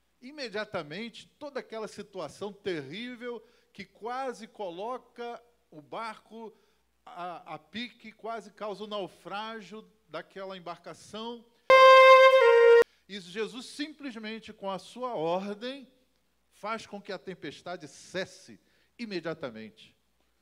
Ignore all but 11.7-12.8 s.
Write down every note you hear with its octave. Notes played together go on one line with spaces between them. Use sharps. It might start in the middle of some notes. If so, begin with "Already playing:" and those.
Already playing: C5
C5
A#4